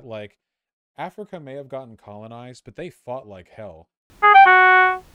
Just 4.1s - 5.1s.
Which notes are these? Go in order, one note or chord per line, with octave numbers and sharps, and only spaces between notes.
G#4
G5
F#4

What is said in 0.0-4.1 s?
like Africa may have gotten colonized, but they fought like hell.